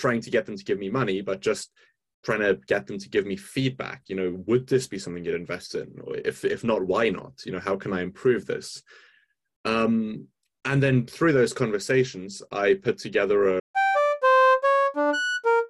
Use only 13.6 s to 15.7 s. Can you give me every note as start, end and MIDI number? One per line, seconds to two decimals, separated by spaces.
13.76 13.94 79
13.95 14.12 74
14.23 14.53 72
14.64 14.87 73
14.96 15.10 62
15.13 15.36 90
15.45 15.59 70